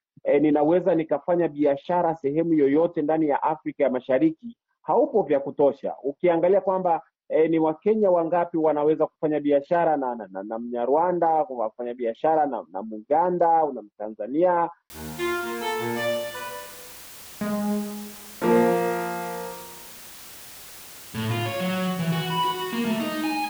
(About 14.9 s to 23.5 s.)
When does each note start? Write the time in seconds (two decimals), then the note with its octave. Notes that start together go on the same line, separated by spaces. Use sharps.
14.93 D#2
15.18 F4
15.43 A#3
15.61 A4
15.79 A#2
15.96 D5
16.33 B4
17.41 G#3
18.42 F3 A#3
21.15 A2
21.31 F4
21.46 C#5
21.60 F#3
21.99 E3
22.12 F#4
22.30 B5
22.45 F#4
22.73 A#3
22.85 A3
23.00 D#4
23.24 G#5